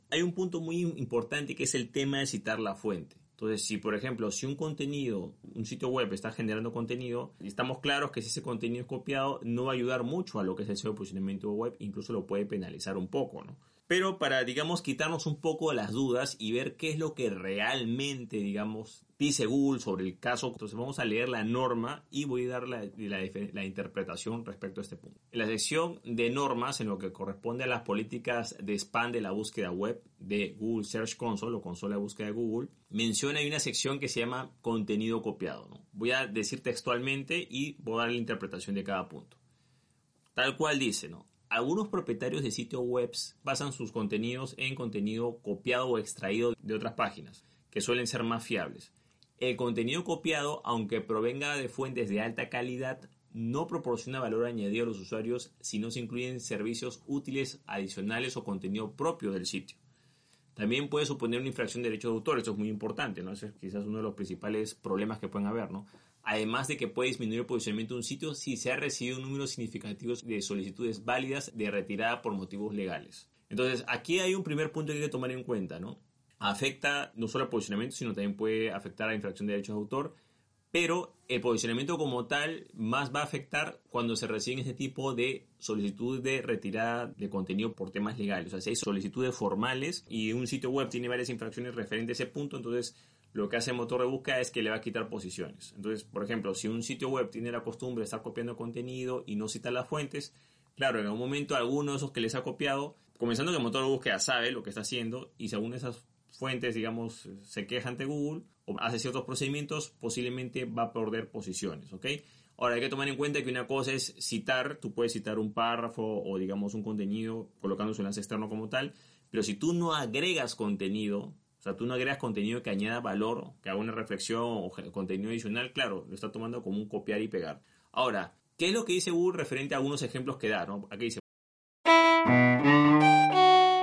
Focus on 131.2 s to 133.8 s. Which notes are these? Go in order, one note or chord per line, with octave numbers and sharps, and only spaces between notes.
E4
B2
D3
G5
F#4